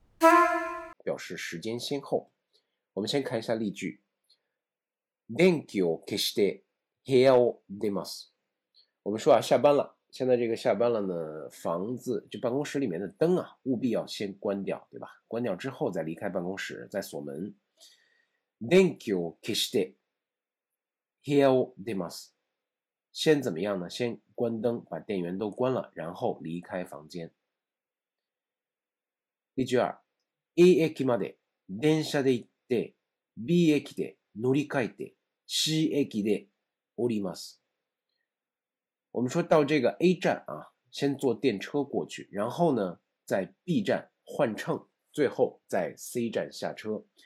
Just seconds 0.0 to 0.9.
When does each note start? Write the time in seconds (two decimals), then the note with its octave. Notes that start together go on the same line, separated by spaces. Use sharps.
0.21 E4
0.30 F4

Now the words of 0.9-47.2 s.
表示时间先后，我们先看一下例句。電球消して、部屋を出ます。我们说啊，下班了，现在这个下班了呢，房子就办公室里面的灯啊，务必要先关掉，对吧？关掉之后再离开办公室，再锁门。電球消して、部屋を出ます。先怎么样呢？先关灯，把电源都关了，然后离开房间。例句二。A 駅まで電車で行って、B 駅で乗り換えて、C 駅で 降ります。我们说到这个 A 站啊，先坐电车过去，然后呢，在 B 站换乘，最后在 C 站下车。